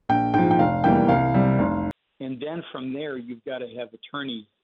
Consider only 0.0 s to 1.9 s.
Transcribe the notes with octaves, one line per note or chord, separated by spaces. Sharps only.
A#1 G5
G#2 F3 G5
G5
F1 F5
E2 E3 G3 A#3 G5
C2 F5
C3 G3
F1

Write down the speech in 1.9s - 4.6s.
And then from there, you've got to have attorneys